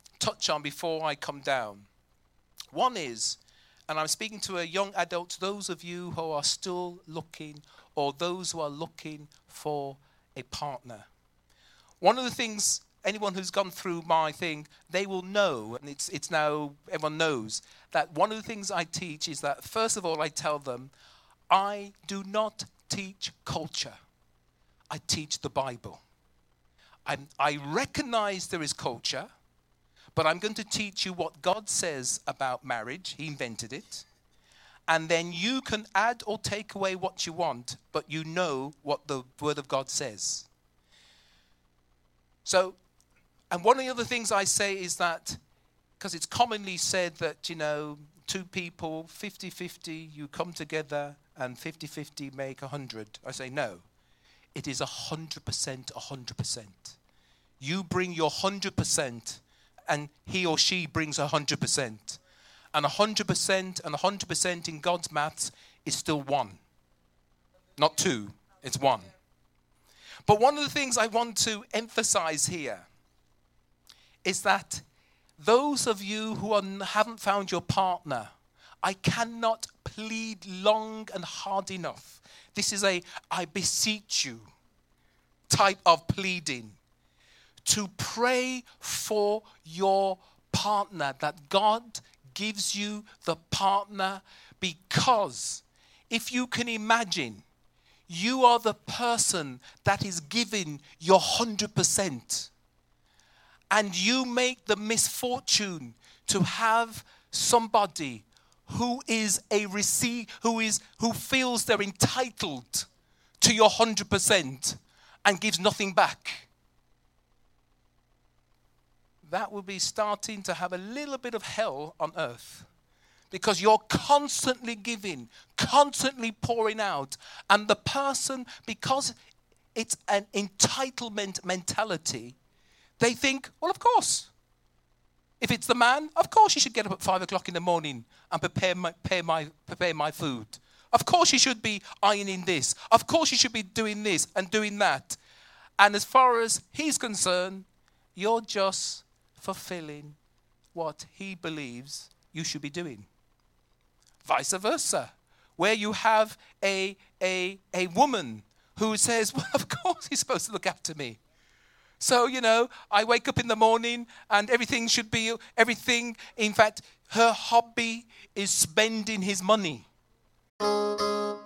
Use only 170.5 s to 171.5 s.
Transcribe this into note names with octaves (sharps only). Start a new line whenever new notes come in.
G#3 C#4 G#4 C#5
G#3 C#4 G#4 C#5